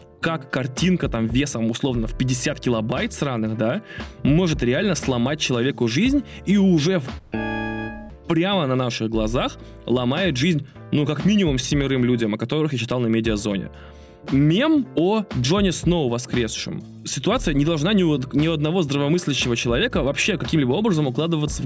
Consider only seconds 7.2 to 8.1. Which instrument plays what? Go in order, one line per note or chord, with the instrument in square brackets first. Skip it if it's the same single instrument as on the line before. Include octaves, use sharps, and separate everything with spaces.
[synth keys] A1 A3 D#5 [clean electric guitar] A2 [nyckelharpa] D4 G#5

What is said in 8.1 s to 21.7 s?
прямо на наших глазах ломает жизнь, ну, как минимум семерым людям, о которых я читал на медиазоне мем о Джоне Сноу воскресшем. Ситуация не должна ни у, ни у одного здравомыслящего человека вообще каким-либо образом укладываться в